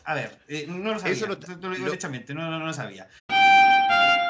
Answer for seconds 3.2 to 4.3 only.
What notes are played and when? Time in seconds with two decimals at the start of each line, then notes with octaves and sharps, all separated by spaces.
3.31 G5
3.90 F5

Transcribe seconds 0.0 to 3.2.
A ver, eh, no lo sabía. Eso lo, te, lo digo derechamente, no, no, lo sabía.